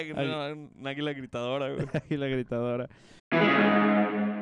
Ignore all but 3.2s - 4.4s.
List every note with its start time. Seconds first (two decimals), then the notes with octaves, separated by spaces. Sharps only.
3.33 E3
3.40 G#3
3.48 C#3
3.55 G#2